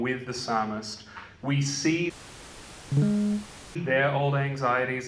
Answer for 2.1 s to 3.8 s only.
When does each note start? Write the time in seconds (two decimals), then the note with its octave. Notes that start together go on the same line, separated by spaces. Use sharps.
2.92 C#3
2.97 D3
3.02 G#3